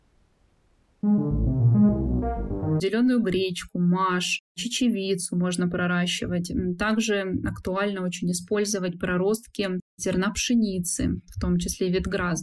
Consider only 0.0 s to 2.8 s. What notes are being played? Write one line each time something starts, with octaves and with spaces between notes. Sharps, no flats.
G#3
D3
A1
C3
A#2
G#3
C2
B1
A#3
G1
G2
D#3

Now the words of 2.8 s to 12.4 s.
Зеленую гречку, маш, чечевицу можно проращивать. Также актуально очень использовать проростки зерна пшеницы, в том числе ветграсс.